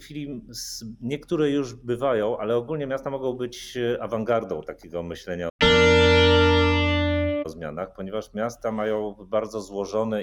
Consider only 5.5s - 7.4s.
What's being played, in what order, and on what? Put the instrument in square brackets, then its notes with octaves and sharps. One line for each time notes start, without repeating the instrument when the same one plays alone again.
[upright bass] F2 B3 [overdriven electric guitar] D4 [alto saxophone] A#4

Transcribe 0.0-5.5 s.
chwili, niektóre już bywają, ale ogólnie miasta mogą być e, awangardą takiego myślenia